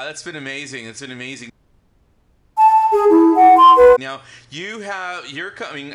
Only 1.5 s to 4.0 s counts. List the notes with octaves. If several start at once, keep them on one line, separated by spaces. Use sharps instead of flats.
A5
G#4
E4
F#5
C6
B4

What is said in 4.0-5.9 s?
Now you have you're coming.